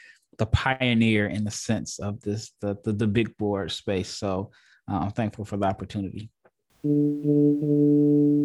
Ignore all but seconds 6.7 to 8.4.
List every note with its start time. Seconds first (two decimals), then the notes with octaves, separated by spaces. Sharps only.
6.84 D3
7.24 D3
7.62 D3